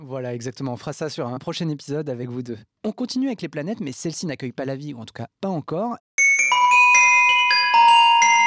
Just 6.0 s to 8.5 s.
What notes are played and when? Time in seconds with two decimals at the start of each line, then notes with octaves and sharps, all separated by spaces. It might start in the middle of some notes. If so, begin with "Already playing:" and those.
6.18 C#7
6.39 D7
6.52 B5
6.71 D#7
6.95 C7
7.29 F#7
7.51 G#6
7.74 A#5
7.88 F7
8.22 C7